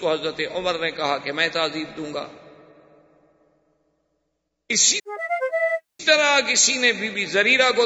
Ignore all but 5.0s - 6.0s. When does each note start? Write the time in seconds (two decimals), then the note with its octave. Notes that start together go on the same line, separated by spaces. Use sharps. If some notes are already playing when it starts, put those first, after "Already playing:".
5.06 G#4
5.17 E5
5.28 F5
5.40 C5
5.51 E5